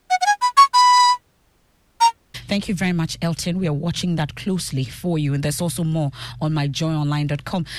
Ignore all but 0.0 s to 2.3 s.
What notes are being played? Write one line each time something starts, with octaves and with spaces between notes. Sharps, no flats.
F#5
F#5
G#5
B5
C#6
B5
A#5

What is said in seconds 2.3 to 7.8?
Thank you very much, Elton. We are watching that closely for you. And there's also more on myjoyonline.com.